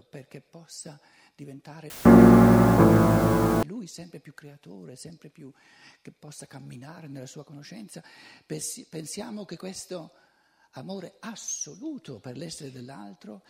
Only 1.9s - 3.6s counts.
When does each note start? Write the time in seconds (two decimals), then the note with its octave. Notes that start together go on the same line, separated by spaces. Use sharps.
2.05 A#1 A#2 F#3 A#3 C#4
2.78 A#1 A2 E3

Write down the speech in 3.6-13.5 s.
lui sempre più creatore, sempre più che possa camminare nella sua conoscenza, pensiamo che questo amore assoluto per l'essere dell'altro